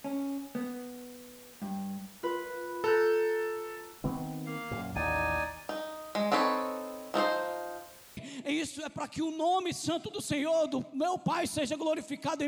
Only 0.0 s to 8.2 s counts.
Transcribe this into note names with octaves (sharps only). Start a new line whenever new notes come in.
C#4
B3
G2
F4 B4 B5
A4 A#5 F#6 G6
D#3 B3 C4
A#3 F5
F#2 A#2
A1 D#2 D#4 D5 G#5
D#4
G#3
C4 D#4 A4 B4 C#5
F3 D#4 A4 C5